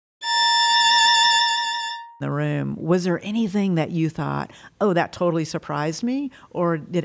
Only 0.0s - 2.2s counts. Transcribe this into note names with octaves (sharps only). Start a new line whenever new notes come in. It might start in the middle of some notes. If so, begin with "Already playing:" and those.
A#5 A6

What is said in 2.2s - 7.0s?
the room. Was there anything that you thought, oh, that totally surprised me? Or did